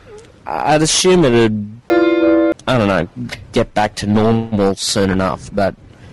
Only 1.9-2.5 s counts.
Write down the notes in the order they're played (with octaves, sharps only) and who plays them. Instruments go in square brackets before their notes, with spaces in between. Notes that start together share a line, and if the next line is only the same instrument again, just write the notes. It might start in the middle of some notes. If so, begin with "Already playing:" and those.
Already playing: [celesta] E4 B4 D5 [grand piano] F4
[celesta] E4 B4 D5